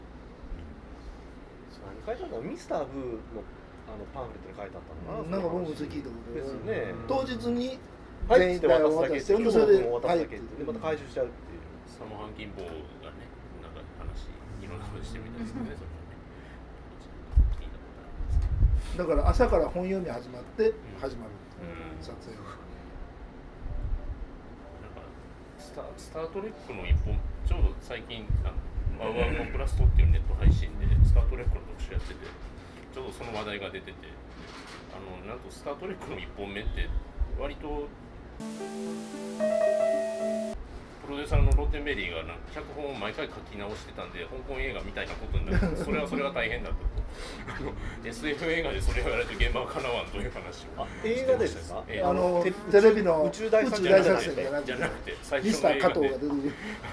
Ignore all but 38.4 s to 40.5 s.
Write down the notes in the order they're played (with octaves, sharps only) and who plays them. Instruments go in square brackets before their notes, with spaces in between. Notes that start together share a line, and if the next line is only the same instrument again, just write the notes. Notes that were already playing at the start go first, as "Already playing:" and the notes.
Already playing: [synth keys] E3 A3 D4
G4
E3
D4
[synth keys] A3 [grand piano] D#5
[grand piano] E5
D#5
[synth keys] G4
[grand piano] E5
[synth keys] D4
[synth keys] A3 [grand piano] E5